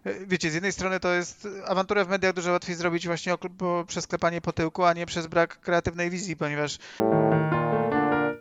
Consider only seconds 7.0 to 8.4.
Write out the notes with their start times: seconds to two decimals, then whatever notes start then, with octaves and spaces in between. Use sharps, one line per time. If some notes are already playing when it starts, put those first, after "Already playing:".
Already playing: A2 G3
7.12 D#3
7.32 D#3
7.51 A#2 F4
7.72 A3
7.91 A#2 D3 D4
8.12 A#4